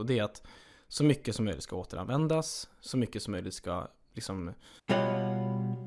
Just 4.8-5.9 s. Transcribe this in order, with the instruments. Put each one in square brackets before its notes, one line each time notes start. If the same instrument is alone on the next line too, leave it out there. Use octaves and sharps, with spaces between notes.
[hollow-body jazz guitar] B2 G3 F4 C#5 D#5 F#5